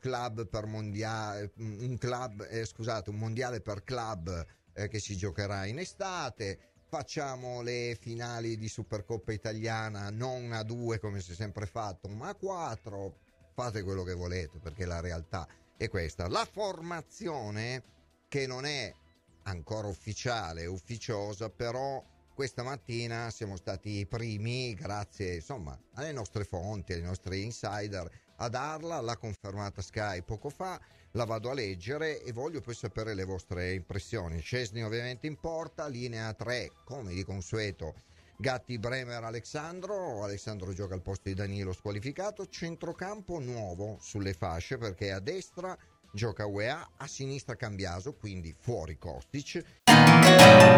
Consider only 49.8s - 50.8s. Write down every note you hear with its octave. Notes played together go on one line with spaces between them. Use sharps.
A#2 D#3 A#3 B3
E3
F#4 C#5 E5
G#2 B2 F3 G3 G#3 F#4
A5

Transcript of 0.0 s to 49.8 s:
club per mondiale, un club, eh, scusate, un mondiale per club eh, che si giocherà in estate. Facciamo le finali di Supercoppa italiana non a due come si è sempre fatto, ma a quattro. Fate quello che volete perché la realtà è questa. La formazione che non è ancora ufficiale, ufficiosa, però questa mattina siamo stati i primi, grazie insomma alle nostre fonti, ai nostri insider, a darla, l'ha confermata Sky poco fa, la vado a leggere e voglio poi sapere le vostre impressioni. Cesni ovviamente in porta, linea 3 come di consueto Gatti Bremer Alessandro, Alessandro gioca al posto di Danilo squalificato, centrocampo nuovo sulle fasce perché a destra gioca UEA, a sinistra Cambiaso, quindi fuori Kostic,